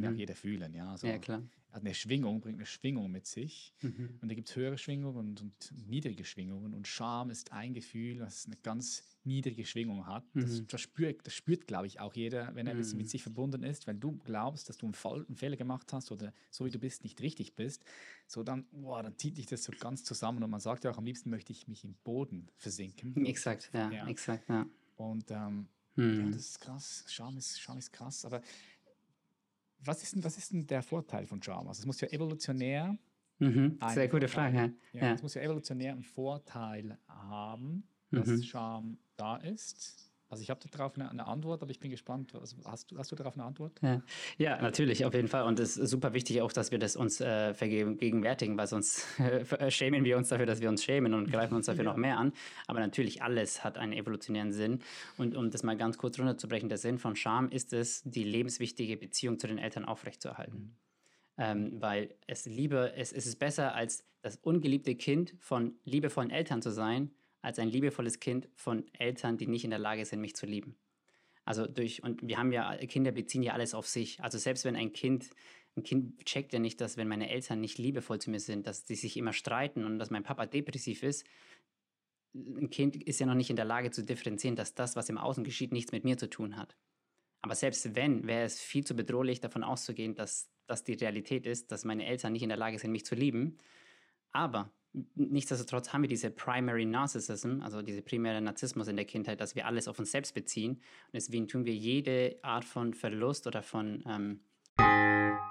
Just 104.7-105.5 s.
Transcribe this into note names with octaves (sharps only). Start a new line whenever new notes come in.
G#2 G5 G#5 C6 D#6